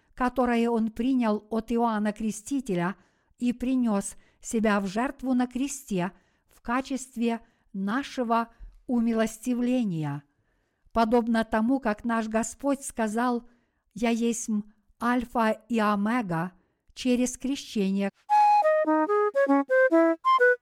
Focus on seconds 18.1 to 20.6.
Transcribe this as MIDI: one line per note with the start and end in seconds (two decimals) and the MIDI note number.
18.30 18.61 80
18.63 18.86 75
18.86 19.07 63
19.08 19.28 68
19.35 19.47 73
19.48 19.61 61
19.69 19.86 72
19.91 20.12 64
20.25 20.37 84
20.40 20.52 71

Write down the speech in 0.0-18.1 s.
которое он принял от Иоанна Крестителя и принес себя в жертву на кресте в качестве нашего умилостивления. Подобно тому, как наш Господь сказал «Я есть Альфа и Омега», через крещение,